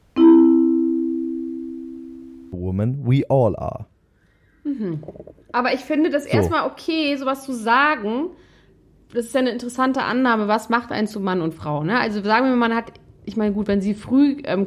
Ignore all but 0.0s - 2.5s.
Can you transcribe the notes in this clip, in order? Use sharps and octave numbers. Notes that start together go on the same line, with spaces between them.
C4 E4